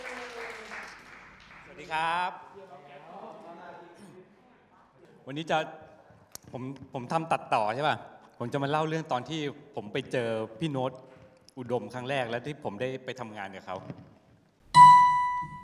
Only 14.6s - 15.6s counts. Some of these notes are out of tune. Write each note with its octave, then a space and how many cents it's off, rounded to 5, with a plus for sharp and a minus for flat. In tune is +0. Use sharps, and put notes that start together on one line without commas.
B5 +0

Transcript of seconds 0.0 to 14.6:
สวัสดีครับวันนี้จะผมผมทำตัดต่อใช่ป่ะผมจะมาเล่าเรื่องตอนที่ผมไปเจอพี่โน้ตอุดมครั้งแรกแล้วที่ผมได้ไปทำงานกับเขา